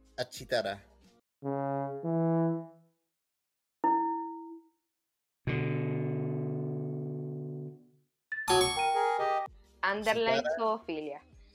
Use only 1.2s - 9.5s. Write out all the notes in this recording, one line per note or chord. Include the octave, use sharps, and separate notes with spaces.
C#3
E3
E4
B2 D3
A6
F#3 A5 D6 D#6
C#6
A#4 G5 D#7
G#4 A#4
G4 D#5